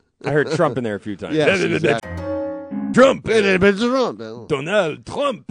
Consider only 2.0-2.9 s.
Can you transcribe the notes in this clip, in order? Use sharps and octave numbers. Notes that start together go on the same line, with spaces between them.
F2 D#4 C5 A5
C#4 D#4 A5
G#3 C4 C#4